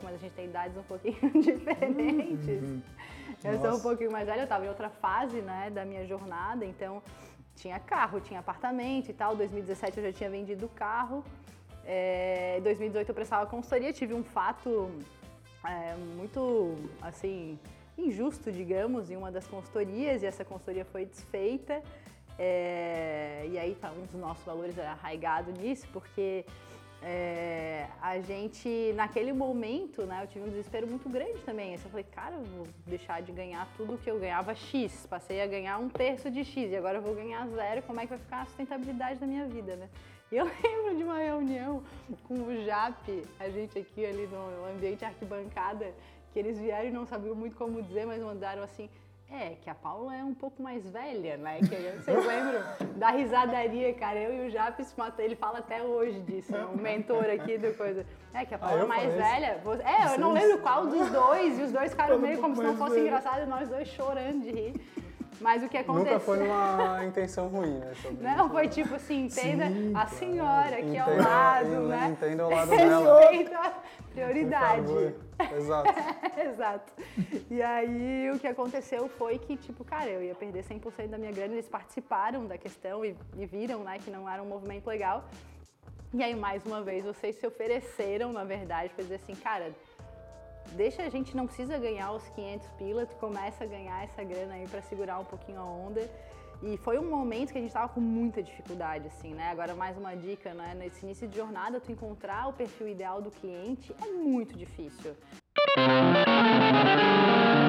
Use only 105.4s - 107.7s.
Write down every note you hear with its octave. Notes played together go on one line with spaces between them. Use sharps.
D5
C#5
C3 C5
C5
F3
D5
A#3 C#5
G#4
A4
C3
A4
D3 G#4
G4
G3 G#4
A#3
D3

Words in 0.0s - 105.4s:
mas a gente tem idades um pouquinho diferentes. Eu sou um Nossa. pouquinho mais velha, eu tava em outra fase, né, da minha jornada, então tinha carro, tinha apartamento e tal. 2017 eu já tinha vendido o carro. É, 2018 eu prestava consultoria, tive um fato é, muito, assim, injusto, digamos, em uma das consultorias e essa consultoria foi desfeita. É, e aí tá, um dos nossos valores era arraigado nisso, porque é, a gente, naquele momento, né, eu tive um desespero muito grande também. Eu falei, cara, eu vou deixar de ganhar tudo que eu ganhava X, passei a ganhar um terço de X e agora eu vou ganhar zero, como é que vai ficar a sustentabilidade da minha vida, né? E eu lembro de uma reunião com o JAP, a gente aqui ali no ambiente arquibancada, que eles vieram e não sabiam muito como dizer, mas mandaram assim, é, que a Paula é um pouco mais velha, né? Que vocês lembram da risadaria, cara? Eu e o Japes, ele fala até hoje disso, o mentor aqui do coisa. É, que a Paula Ah, é mais velha. Você- É, eu não lembro qual dos dois, e os dois ficaram meio como se não fosse velha. engraçado, e nós dois chorando de rir. Mas o que aconteceu... Nunca foi numa intenção ruim, né? Não, isso. foi tipo assim, entenda Sim, a senhora aqui ao lado, né? entenda o lado dela. Prioridade. Exato. Exato. E aí o que aconteceu foi que, tipo, cara, eu ia perder 100% da minha grana, eles participaram da questão e, e viram, né, que não era um movimento legal. E aí, mais uma vez, vocês se ofereceram, na verdade, para dizer assim, cara, deixa a gente, não precisa ganhar os 500 pila, tu começa a ganhar essa grana aí para segurar um pouquinho a onda. E foi um momento que a gente tava com muita dificuldade, assim, né? Agora, mais uma dica, né? Nesse início de jornada, tu encontrar o perfil ideal do cliente é muito difícil.